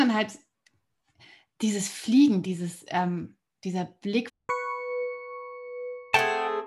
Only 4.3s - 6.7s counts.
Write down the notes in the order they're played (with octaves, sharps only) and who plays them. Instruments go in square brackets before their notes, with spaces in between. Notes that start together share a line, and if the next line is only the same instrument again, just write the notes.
[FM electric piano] B4 C#6 C#7
[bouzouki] A3 C4 G#4 [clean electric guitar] F#5 G5 A5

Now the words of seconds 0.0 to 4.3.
dann halt, dieses Fliegen, dieses, ähm, dieser Blick